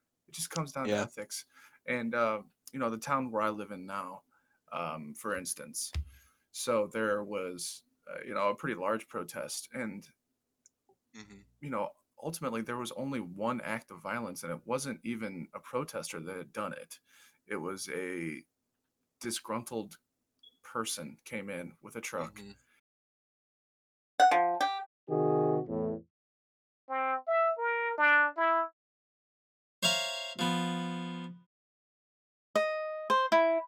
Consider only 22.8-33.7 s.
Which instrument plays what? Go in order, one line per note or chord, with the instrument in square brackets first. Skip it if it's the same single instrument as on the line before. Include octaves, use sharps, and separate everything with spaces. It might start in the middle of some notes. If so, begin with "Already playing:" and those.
[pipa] F#5
F3
G4
[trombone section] C3 D#3 F#4 G#4
E2 A2
[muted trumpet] C4
E5
A#4
D4
E4
[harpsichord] C5 C#5 E5 F5 A#5
F3 B3
[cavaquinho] D#5
C5
E4